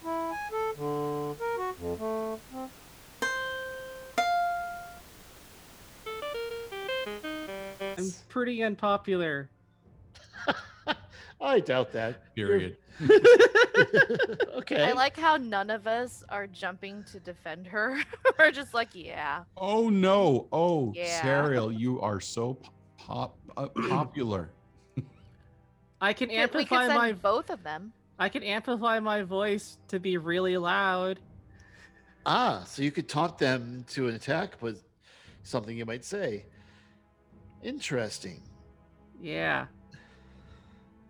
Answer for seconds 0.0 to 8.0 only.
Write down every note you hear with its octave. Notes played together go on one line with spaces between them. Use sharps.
E4
G#5
A4
D3
A#4
F#4
F2
A3
C4
C5
F5
A4
D5
A#4
A#4
G4
C5
G#3
D#4
G3
G3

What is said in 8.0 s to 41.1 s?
I'm pretty unpopular. I doubt that. Period. okay. I like how none of us are jumping to defend her. We're just like, yeah. Oh no! Oh, Yeah. Sariel, you are so pop uh, popular. I can We could amplify send my both of them. I can amplify my voice to be really loud. Ah, so you could taunt them to an attack with something you might say. Interesting. Yeah.